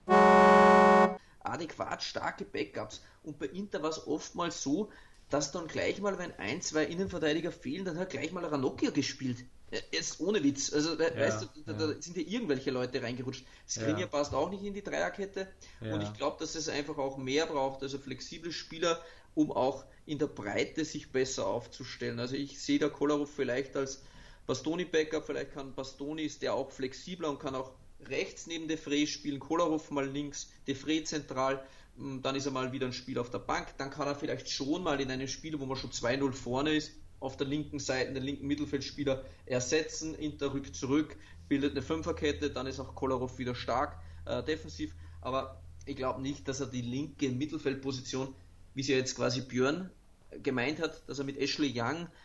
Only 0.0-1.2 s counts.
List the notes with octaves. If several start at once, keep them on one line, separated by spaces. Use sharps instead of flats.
F#3 G#3 F#4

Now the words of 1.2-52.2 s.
adäquat starke Backups. Und bei Inter war es oftmals so, dass dann gleich mal, wenn ein, zwei Innenverteidiger fehlen, dann hat gleich mal Ranocchia gespielt. Jetzt ohne Witz. Also, ja, weißt du, da, ja. da, sind ja irgendwelche Leute reingerutscht. Skriniar ja. passt auch nicht in die Dreierkette. Und ich glaube, dass es einfach auch mehr braucht, also flexible Spieler, um auch in der Breite sich besser aufzustellen. Also ich sehe da Kolarov vielleicht als Bastoni-Backup, vielleicht kann Bastoni, ist der auch flexibler und kann auch rechts neben Defray spielen, Kolarov mal links, Defray zentral, mm, dann ist er mal wieder ein Spiel auf der Bank, dann kann er vielleicht schon mal in einem Spiel, wo man schon 2-0 vorne ist, auf der linken Seite den linken Mittelfeldspieler ersetzen. Inter rückt zurück, bildet eine Fünferkette, dann ist auch Kolarov wieder stark äh, defensiv. Aber ich glaube nicht, dass er die linke Mittelfeldposition, wie sie ja jetzt quasi Björn gemeint hat, dass er mit Ashley Young